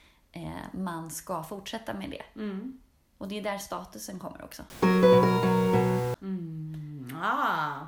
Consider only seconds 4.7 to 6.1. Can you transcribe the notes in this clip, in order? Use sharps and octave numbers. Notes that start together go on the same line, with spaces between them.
F#3 A#4
B4
B2
A#4
F#3
B2